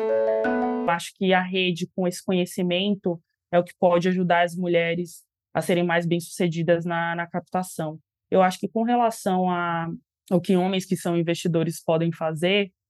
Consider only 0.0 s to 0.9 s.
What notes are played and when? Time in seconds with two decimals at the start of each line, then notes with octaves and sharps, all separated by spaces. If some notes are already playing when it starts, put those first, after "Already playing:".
Already playing: A3
0.09 C#5
0.27 E5
0.44 B3 F#6
0.62 F#5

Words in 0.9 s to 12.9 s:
acho que a rede, com esse conhecimento, é o que pode ajudar as mulheres a serem mais bem-sucedidas na, na captação. Eu acho que com relação a o que homens que são investidores podem fazer